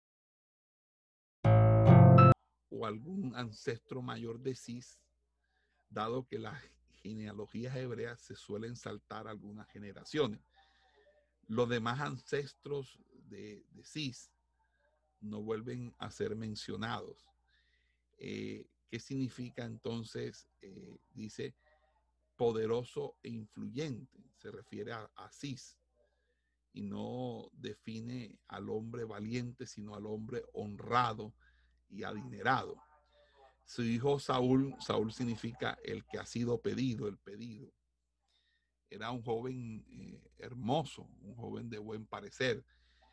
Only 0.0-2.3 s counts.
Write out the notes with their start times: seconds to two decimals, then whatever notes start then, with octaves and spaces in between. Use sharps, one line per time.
1.44 A1
1.85 G#2 C3 F3 A3
2.18 E6